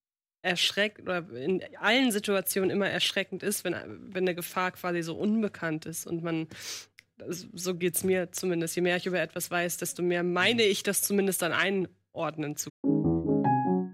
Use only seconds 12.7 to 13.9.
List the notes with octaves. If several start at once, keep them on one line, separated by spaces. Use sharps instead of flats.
D#3 G#3 C#4
E2
D#3 G#3 C#4
C3 G#5
F#3 C#4